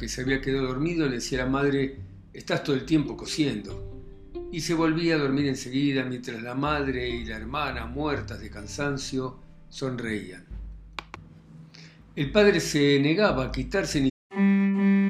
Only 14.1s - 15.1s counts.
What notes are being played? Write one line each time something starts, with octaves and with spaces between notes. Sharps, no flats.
G3
G3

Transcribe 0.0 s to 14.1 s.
que se había quedado dormido, le decía a la madre, estás todo el tiempo cosiendo. y se volvía a dormir enseguida mientras la madre y la hermana, muertas de cansancio, sonreían. El padre se negaba a quitarse ni